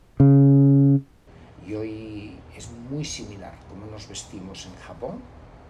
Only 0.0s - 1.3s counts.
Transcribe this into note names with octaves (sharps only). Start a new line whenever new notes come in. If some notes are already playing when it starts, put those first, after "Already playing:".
C#3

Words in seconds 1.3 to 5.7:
Y hoy es muy similar como nos vestimos en Japón,